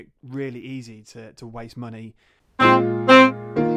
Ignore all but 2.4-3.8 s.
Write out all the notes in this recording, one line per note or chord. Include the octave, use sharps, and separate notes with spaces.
A#2 G#3 C4 F4
C4
D#3 A#3 F4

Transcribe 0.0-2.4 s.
really easy to, to waste money,